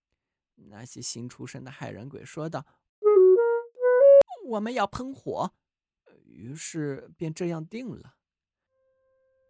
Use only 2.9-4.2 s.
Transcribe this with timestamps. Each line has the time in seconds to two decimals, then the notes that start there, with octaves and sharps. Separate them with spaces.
3.05 G#4
3.16 F#4
3.37 A#4
3.79 B4
4.01 C#5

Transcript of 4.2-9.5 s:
我们要喷火。于是便这样定了。